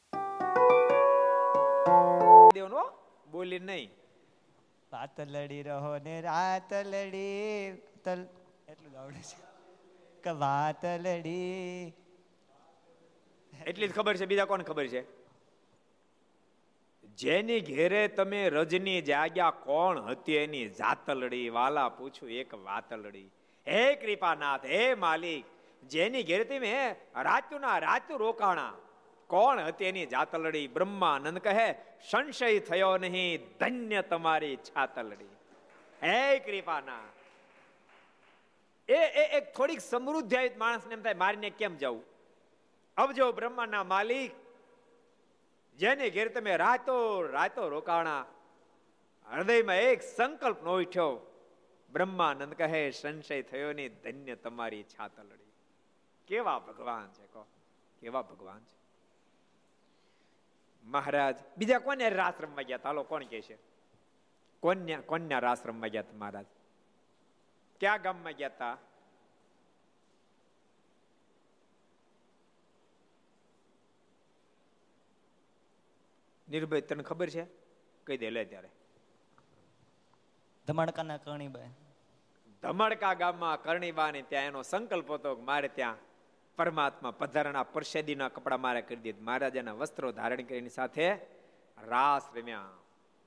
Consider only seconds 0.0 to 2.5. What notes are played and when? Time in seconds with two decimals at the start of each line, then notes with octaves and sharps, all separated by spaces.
0.13 G4
0.40 F#4
0.56 B4
0.70 D6
0.89 C#5
1.54 C#5
1.86 F3
2.20 A4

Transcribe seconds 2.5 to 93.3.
દેવાનું બોલી નહીં. રાત લડી રહો ને રાત લડી તલ એટલું આવડે છે. કે વાત લડી એટલી જ ખબર છે બીજા કોણ ખબર છે? જેની ઘેરે તમે રજની જાગ્યા કોણ હતી એની જાતલડી? વાલા પૂછું એક વાતલડી. હે કૃપાનાથ હે માલિક જેની ઘેરે તમે રાતુના રાતુ રોકાણા. કોણ હતી એની જાતલડી બ્રહ્માનંદ કહે, સંશય થયો નહીં, ધન્ય તમારી છાતલડી. હે કૃપાના. એ એક થોડીક સમૃદ્ધિ આવી માણસને એમ થાય, મારીને કેમ જવું? અબજો બ્રહ્માના માલિક, જેને ઘેર તમે રાતો રાતો રોકાણા, હૃદયમાં એક સંકલ્પ નો ઉઠ્યો, બ્રહ્માનંદ કહે, સંશય થયો ને ધન્ય તમારી છાતલડી. કેવા ભગવાન છે કહો, કેવા ભગવાન છે? મહારાજ બીજા કોને રાસ રમવા ગયા હાલો કોણ કે છે? કોન્યા કોન્યા રાસ રમવા ગયા મહારાજ? ક્યાં ગામમાં ગયા હતા? નિર્ભય તને ખબર છે? કહી દે લે ત્યારે. ધમાડકાના કરણીબાઈ. ધમાડકા ગામમાં કરણીબા ને ત્યાં એનો સંકલ્પ હતો કે મારે ત્યાં પરમાત્મા પધારણા પરસેદીના કપડા મારે કરી દીધા. મહારાજાના વસ્ત્રો ધારણ કરીને સાથે રાસ રમ્યા.